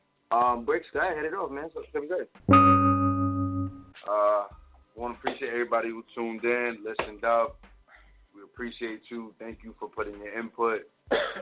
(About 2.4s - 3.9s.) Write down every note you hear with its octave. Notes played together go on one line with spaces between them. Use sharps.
G2 C#4 D#6